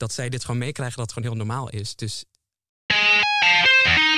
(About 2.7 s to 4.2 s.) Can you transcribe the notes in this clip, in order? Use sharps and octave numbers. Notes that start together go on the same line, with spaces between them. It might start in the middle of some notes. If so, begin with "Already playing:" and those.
G#3
G#5
F5 A5
C5
E2
D#4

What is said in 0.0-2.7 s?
Dat zij dit gewoon meekrijgen, dat het gewoon heel normaal is. Dus